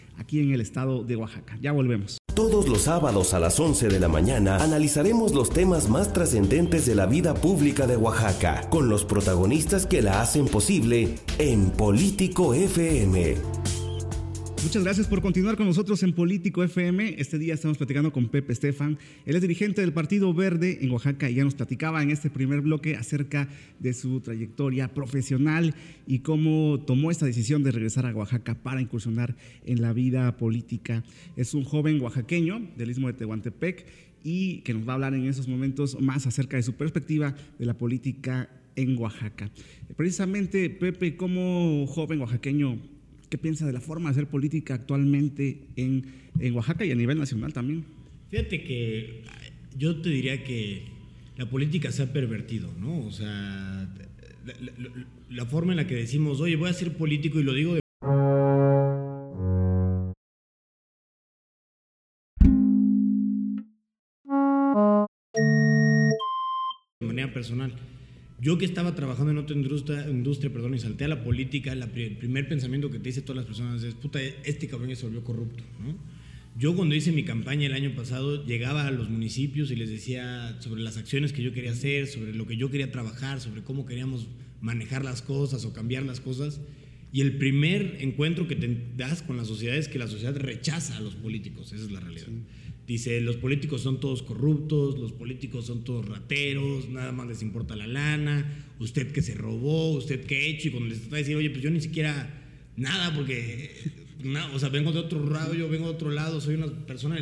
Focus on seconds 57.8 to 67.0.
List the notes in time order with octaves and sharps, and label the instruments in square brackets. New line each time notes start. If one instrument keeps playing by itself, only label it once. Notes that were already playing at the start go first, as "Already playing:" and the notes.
[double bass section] C#3
F#2
[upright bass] G#3 C4
[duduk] C#4
G#3
[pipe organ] D3 A3 A#6
C6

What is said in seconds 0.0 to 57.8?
aquí en el estado de Oaxaca. Ya volvemos. Todos los sábados a las 11 de la mañana analizaremos los temas más trascendentes de la vida pública de Oaxaca, con los protagonistas que la hacen posible en Político FM. Muchas gracias por continuar con nosotros en Político FM. Este día estamos platicando con Pepe Estefan. Él es dirigente del Partido Verde en Oaxaca y ya nos platicaba en este primer bloque acerca de su trayectoria profesional y cómo tomó esta decisión de regresar a Oaxaca para incursionar en la vida política. Es un joven oaxaqueño del istmo de Tehuantepec y que nos va a hablar en esos momentos más acerca de su perspectiva de la política en Oaxaca. Precisamente, Pepe, como joven oaxaqueño, ¿Qué piensa de la forma de hacer política actualmente en, en Oaxaca y a nivel nacional también? Fíjate que yo te diría que la política se ha pervertido, ¿no? O sea, la, forma en la que decimos, oye, voy a ser político y lo digo de